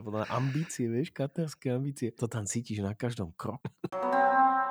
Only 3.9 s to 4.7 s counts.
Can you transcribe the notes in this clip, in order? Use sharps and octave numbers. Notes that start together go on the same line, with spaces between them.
F#3
B3
C4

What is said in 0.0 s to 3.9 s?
Podľa ambície, vieš, katarské ambície. To tam cítiš na každom kroku.